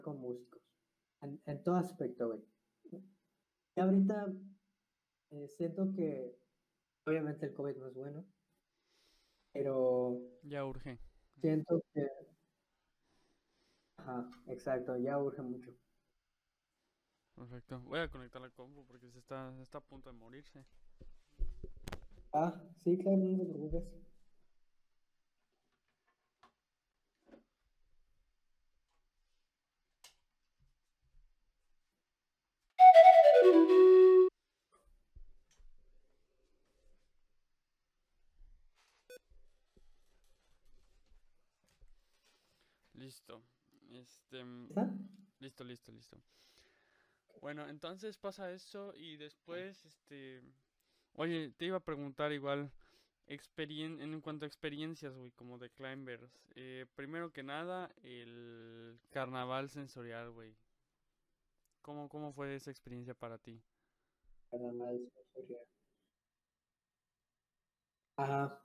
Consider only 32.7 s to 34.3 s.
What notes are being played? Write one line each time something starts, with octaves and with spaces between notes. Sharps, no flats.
F#5
E5
F#5
E5
D5
B4
F#4
E4
F#4